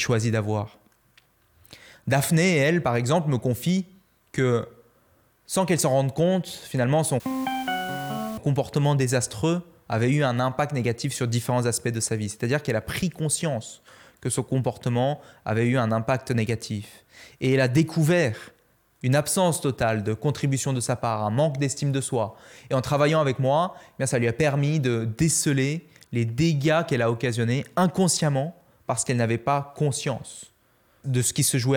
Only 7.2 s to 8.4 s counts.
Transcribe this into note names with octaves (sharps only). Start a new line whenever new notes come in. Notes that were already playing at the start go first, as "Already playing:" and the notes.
C4
C4 G5
F#3 F#5
C#3
A3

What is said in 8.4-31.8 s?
comportement désastreux avait eu un impact négatif sur différents aspects de sa vie. C'est-à-dire qu'elle a pris conscience que son comportement avait eu un impact négatif. Et elle a découvert une absence totale de contribution de sa part, un manque d'estime de soi. Et en travaillant avec moi, eh bien, ça lui a permis de déceler les dégâts qu'elle a occasionnés inconsciemment parce qu'elle n'avait pas conscience de ce qui se jouait